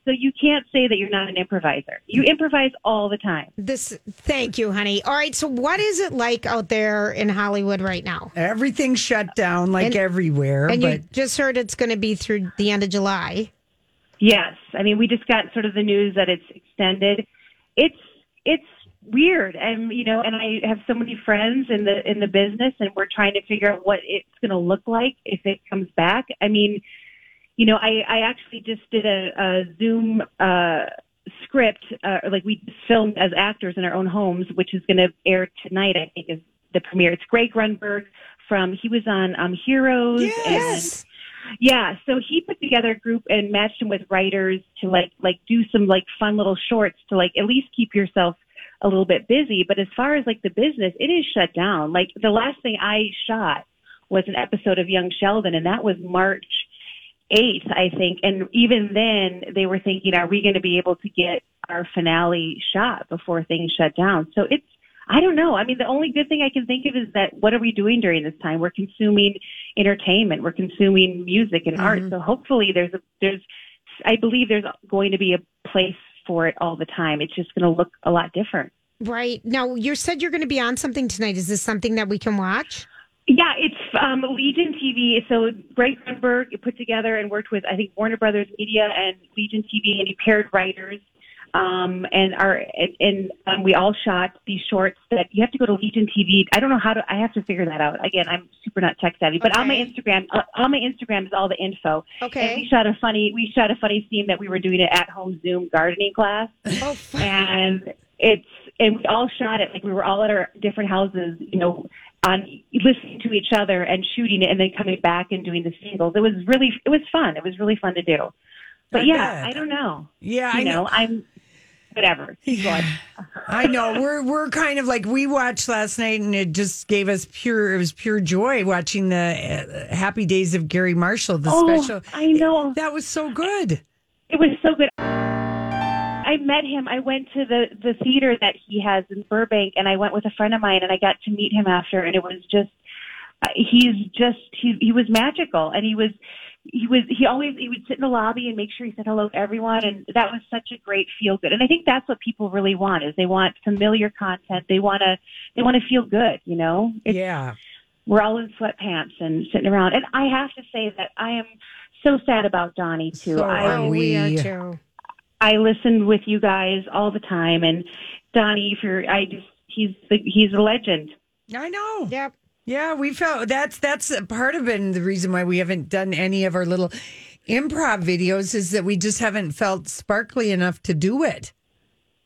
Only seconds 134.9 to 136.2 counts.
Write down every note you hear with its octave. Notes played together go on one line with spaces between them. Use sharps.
A#1 A#2 G3
G5
A5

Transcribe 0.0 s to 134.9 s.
So you can't say that you're not an improviser. You improvise all the time. This. Thank you, honey. All right. So, what is it like out there in Hollywood right now? everything's shut down like And- everywhere. And but you just heard it's going to be through the end of July. Yes, I mean we just got sort of the news that it's extended. It's it's weird, and you know, and I have so many friends in the in the business, and we're trying to figure out what it's going to look like if it comes back. I mean, you know, I I actually just did a, a Zoom uh, script, uh, like we filmed as actors in our own homes, which is going to air tonight. I think is the premiere. It's Greg Grunberg from he was on um, Heroes Yes. and yeah, so he put together a group and matched him with writers to like like do some like fun little shorts to like at least keep yourself a little bit busy. But as far as like the business, it is shut down. Like the last thing I shot was an episode of Young Sheldon, and that was March eighth, I think. And even then, they were thinking, are we going to be able to get our finale shot before things shut down? So it's I don't know. I mean, the only good thing I can think of is that what are we doing during this time? We're consuming entertainment, we're consuming music and art. Mm-hmm. So hopefully, there's a there's I believe there's going to be a place for it all the time. It's just going to look a lot different. Right. Now, you said you're going to be on something tonight. Is this something that we can watch? Yeah, it's um, Legion TV. So Greg Grunberg put together and worked with I think Warner Brothers Media and Legion TV, and he paired writers. Um, and our and, and um, we all shot these shorts that you have to go to Legion TV. I don't know how to. I have to figure that out. Again, I'm super not tech savvy, but on my Instagram, uh, on my Instagram is all the info. Okay. And we shot a funny. We shot a funny scene that we were doing an at-home Zoom gardening class Oh, and it's and we all shot it like we were all at our different houses, you know, on listening to each other and shooting it, and then coming back and doing the singles. It was really it was fun. It was really fun to do. But yeah. I don't know. Yeah, you I know, know. I'm whatever. I know we're we're kind of like we watched last night, and it just gave us pure it was pure joy watching the uh, Happy Days of Gary Marshall, the Oh, special. I know. that was so good. It was so good.